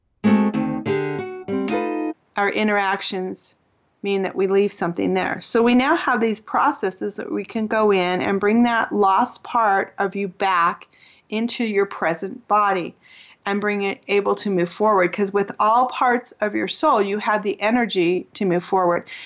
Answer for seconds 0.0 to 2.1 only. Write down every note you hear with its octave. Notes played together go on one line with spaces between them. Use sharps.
G#3 A3 C4 F#4 A4
D2 D#3 C4
D3 D4 G4 G#4
F#4 F#5
G3 C4
D#4 F4 A4 B4